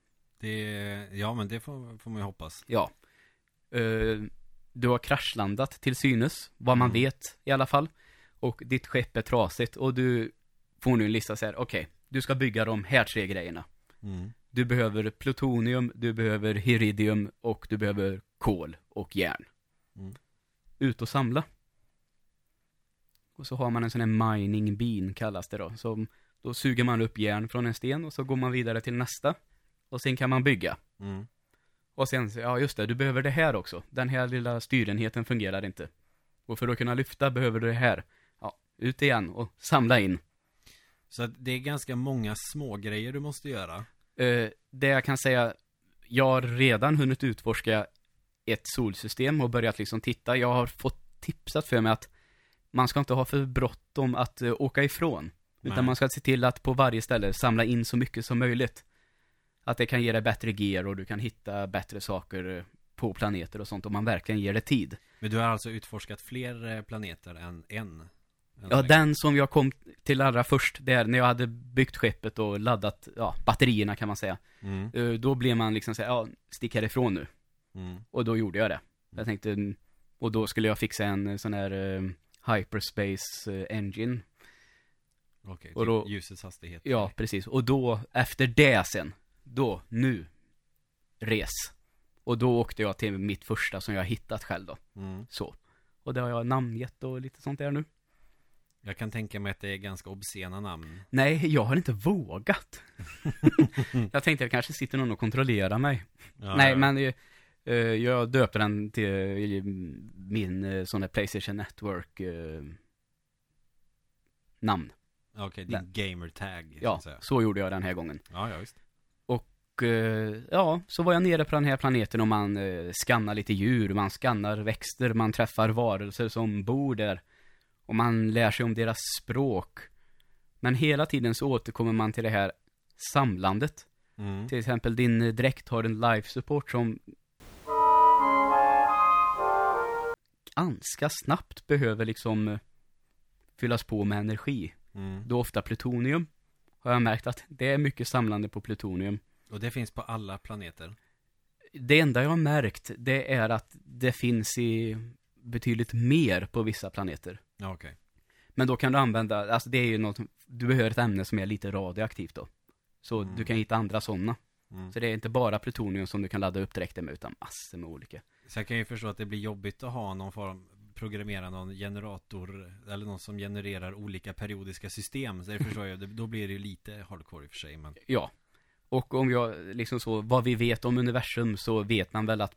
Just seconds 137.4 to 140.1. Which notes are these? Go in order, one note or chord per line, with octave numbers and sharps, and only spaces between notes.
D4 A4 D#5 B5
G#3 C#4 C6
D4 G#4 C#5 F5 G#5 A5
C6 D#6
A3 F4 G4 A4 C5 D5
A#4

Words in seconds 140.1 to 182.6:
ganska snabbt behöver liksom eh, fyllas på med energi. Mm. Då ofta plutonium. Har jag märkt att det är mycket samlande på plutonium. Och det finns på alla planeter. Det enda jag har märkt, det är att det finns i betydligt mer på vissa planeter. Ja, okej. Men då kan du använda, alltså det är ju något, du behöver ett ämne som är lite radioaktivt då. Så Mm. du kan hitta andra sådana. Mm. Så det är inte bara plutonium som du kan ladda upp dräkten med, utan massor med olika. Så jag kan ju förstå att det blir jobbigt att ha någon form programmera någon generator eller någon som genererar olika periodiska system. Så det förstår jag, det- då blir det ju lite hardcore i och för sig. Men Ja. Och om jag, liksom så, vad vi vet om universum så vet man väl att